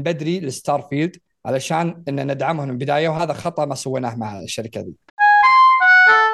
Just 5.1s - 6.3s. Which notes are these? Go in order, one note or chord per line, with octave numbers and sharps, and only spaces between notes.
G#5
C6
F#5
A4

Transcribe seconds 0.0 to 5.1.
بدري لستار فيلد علشان إن ندعمهم من البداية وهذا خطأ ما سويناه مع الشركة دي.